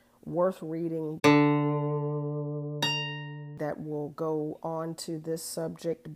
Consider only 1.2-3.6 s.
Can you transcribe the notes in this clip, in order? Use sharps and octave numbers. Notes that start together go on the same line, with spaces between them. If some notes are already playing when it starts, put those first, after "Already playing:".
D3
A#5